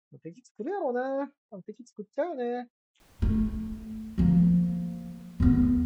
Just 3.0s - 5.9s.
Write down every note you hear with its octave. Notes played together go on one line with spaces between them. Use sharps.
A3
F3 A#3
D#2 B3